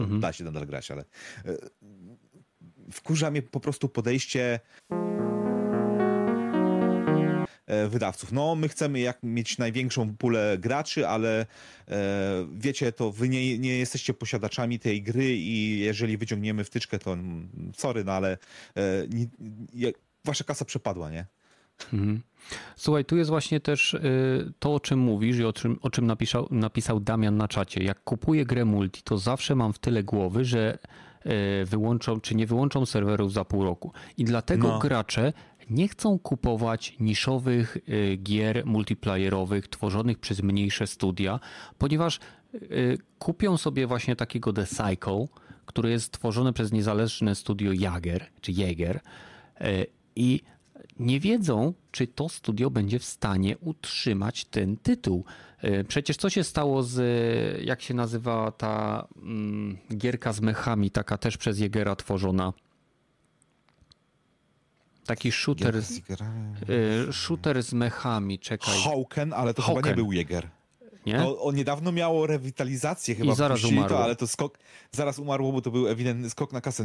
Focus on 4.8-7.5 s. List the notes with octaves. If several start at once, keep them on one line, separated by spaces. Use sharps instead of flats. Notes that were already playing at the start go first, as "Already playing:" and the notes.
F3 G#3
A#2
B3
A#2
F#4
A#3
F#3 D#4
A#3
D#3 F#3